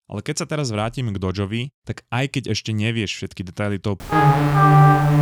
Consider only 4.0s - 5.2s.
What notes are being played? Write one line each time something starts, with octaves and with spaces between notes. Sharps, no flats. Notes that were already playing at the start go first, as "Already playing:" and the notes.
D#3 G#4
D3
C#3
D3
G4